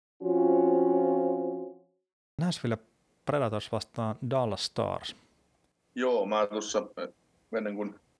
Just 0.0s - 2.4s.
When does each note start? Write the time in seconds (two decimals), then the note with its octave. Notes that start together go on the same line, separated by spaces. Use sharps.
0.23 F3 C4 C#4 F4 F#4